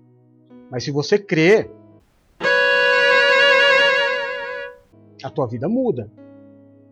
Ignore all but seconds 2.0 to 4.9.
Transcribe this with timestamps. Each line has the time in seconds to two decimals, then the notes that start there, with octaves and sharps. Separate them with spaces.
2.43 B4 C#5